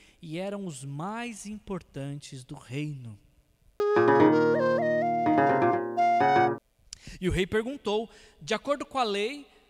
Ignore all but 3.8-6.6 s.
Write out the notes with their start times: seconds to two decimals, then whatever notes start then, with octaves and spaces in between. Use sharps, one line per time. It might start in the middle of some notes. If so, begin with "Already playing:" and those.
Already playing: G#4
3.96 A#2
4.08 C#3
4.20 D#3
4.31 A#4
4.55 D#5
4.60 C5
4.78 F5
4.82 D#5
5.02 F5
5.26 D#3
5.38 C#3
5.49 C3
5.62 A#2
5.73 A#2
5.97 F5
6.20 C#3 F#5
6.36 A#2